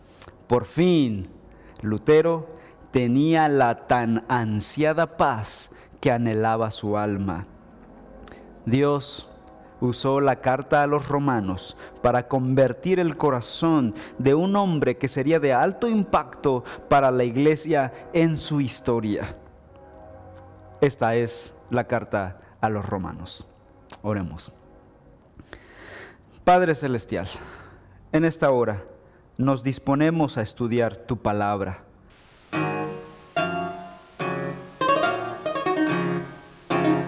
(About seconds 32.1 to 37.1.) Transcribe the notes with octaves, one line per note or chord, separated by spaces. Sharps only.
G#2 D#3 F#3
F#2 F3 F5
F2 C#3 F#3
C5
C#5
D#5
A#2 F#3 F5
D#5
C#5
F#4
D#4
F2 C#3 F3
F#2 C#3 F3 C4
D#4